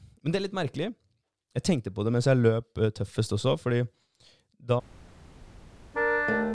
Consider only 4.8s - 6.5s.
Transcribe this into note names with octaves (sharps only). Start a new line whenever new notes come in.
D4 A#4
D#2 A3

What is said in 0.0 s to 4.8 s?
men det er litt merkelig. jeg tenkte på det mens jeg løp eh, tøffest også, fordi da